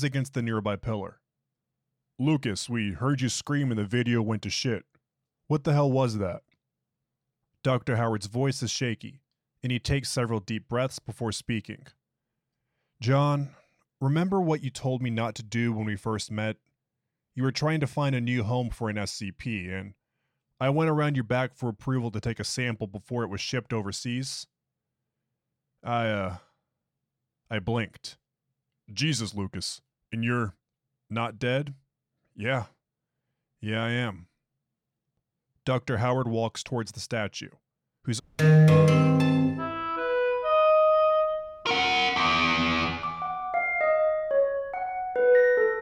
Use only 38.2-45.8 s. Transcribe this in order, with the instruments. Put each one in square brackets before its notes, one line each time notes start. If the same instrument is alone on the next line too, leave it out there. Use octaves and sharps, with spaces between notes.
[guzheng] D#3
G2
C4
A5
[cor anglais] E4
B4
D#5
[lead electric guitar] A#4 F#5
E2
[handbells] D6
F#5
F5
D#5
C#5
F#5
B4
A#6
A4